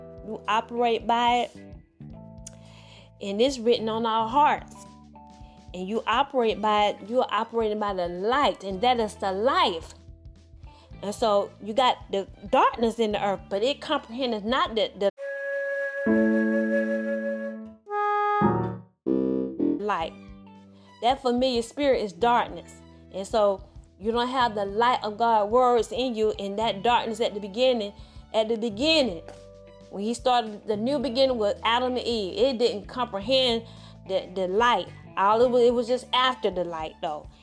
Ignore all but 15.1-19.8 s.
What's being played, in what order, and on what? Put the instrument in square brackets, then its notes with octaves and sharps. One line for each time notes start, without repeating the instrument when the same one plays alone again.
[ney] C#5
[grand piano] A3 E4
[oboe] G#4
[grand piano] D#2 A#2 F#3
[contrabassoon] C2
E1